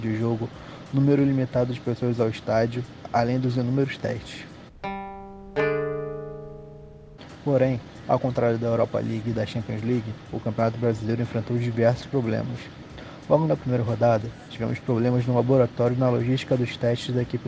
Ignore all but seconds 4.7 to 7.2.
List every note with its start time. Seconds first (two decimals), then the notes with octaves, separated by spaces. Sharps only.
4.84 G3
5.56 D3 G#3 D4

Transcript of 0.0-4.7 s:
de jogo, número limitado de pessoas ao estádio, além dos inúmeros testes.